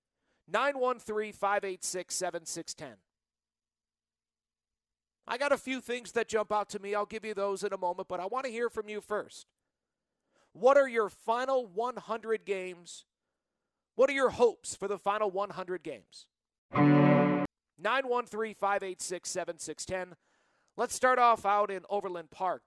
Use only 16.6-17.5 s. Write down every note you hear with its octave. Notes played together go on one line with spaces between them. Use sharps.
D3 F#3 B3